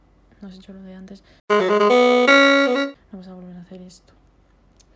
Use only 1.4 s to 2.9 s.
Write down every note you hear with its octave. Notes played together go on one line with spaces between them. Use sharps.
G#3
F#3
G#3
G#3
B3
C#4
B3
C#4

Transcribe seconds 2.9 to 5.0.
no vas a volver a hacer esto.